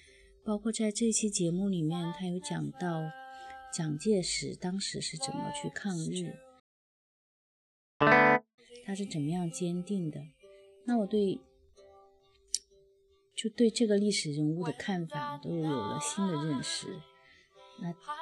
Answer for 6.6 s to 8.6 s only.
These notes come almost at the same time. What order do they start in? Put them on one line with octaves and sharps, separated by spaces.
D3 A3 B3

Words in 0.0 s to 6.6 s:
包括在这期节目里面，他有讲到蒋介石当时是怎么去抗日，